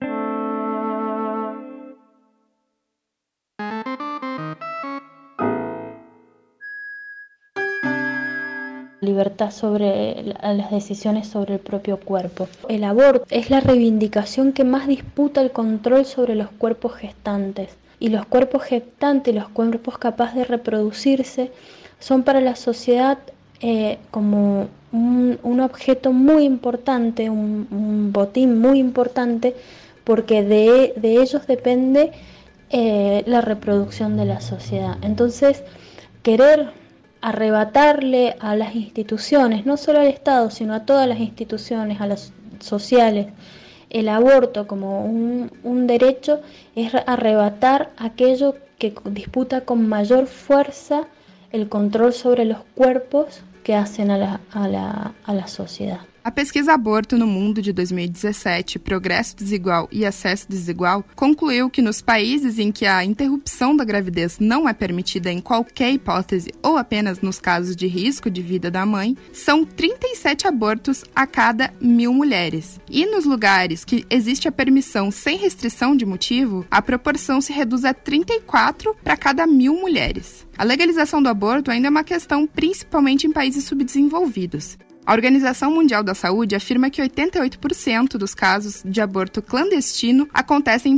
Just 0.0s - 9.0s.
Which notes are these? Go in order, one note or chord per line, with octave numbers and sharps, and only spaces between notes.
A3 C4 D4
G#3
A3
C4
D4
C4
D#3
E5
C#4
A1 B3 G#4 D#6
G#6
G4 G#6
C3 D4